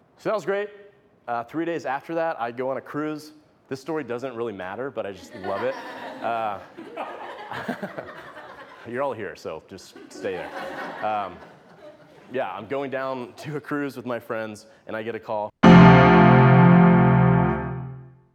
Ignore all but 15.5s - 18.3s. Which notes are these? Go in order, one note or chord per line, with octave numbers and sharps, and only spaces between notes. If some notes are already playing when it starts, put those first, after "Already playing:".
D2 C3 F3